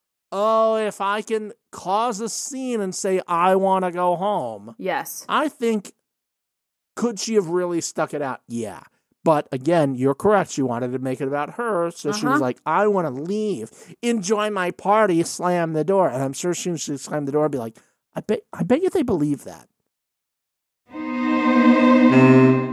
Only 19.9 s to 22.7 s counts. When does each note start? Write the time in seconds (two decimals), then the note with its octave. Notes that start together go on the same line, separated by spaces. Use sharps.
20.90 B3 D#4 C5
22.11 C3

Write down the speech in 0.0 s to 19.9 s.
oh, if I can cause a scene and say, I want to go home, yes. I think, could she have really stuck it out? Yeah. But again, you're correct. She wanted to make it about her. So she Uh-huh. was like, I want to leave, enjoy my party, slam the door. And I'm sure she should slam the door and be like, I bet, I bet you they believe that.